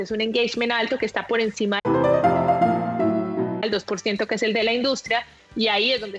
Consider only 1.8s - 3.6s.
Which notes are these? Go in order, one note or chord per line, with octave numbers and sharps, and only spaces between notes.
E2 C3 E3 B4
C5
D5
D#5
F2 C3 F3 F5
E5
F5
A#2 F3 F5
A2 F#3 E5
B2 F#3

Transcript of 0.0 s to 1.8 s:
es un engagement alto que está por encima